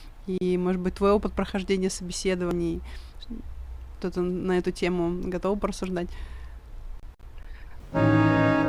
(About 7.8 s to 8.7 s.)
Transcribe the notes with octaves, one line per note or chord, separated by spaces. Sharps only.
A1 D#3 E3 C#4 D#4